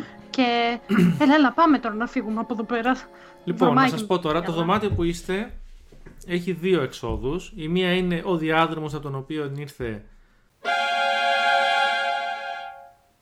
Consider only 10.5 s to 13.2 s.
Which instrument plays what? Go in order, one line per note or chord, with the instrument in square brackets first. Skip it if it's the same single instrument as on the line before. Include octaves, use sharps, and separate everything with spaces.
[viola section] C#5 F5 G5 G#5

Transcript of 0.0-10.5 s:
Και έλα, έλα, πάμε τώρα να φύγουμε από εδώ πέρα. Λοιπόν, να Βρωμάκι σας πω τώρα, το καλά. δωμάτιο που είστε έχει δύο εξόδους. Η μία είναι ο διάδρομος από τον οποίο ήρθε